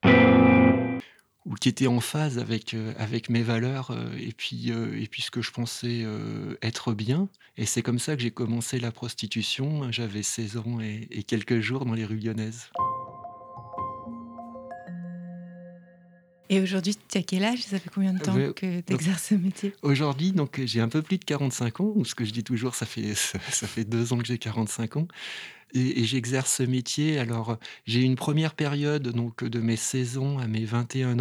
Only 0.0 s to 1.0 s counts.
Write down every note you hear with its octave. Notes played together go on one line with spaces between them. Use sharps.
F#2 A#2 C4 B4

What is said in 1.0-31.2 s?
ou qui était en phase avec mes valeurs et puis et puis ce que je pensais être bien et c'est comme ça que j'ai commencé la prostitution j'avais 16 ans et, et, quelques jours dans les rues lyonnaises Et aujourd'hui, tu as quel âge? Ça fait combien de temps que tu exerces ce métier? Aujourd'hui, donc j'ai un peu plus de 45 ans. Ce que je dis toujours, ça fait ça, fait deux ans que j'ai 45 ans et, et j'exerce ce métier. Alors, j'ai une première période donc de mes 16 ans à mes 21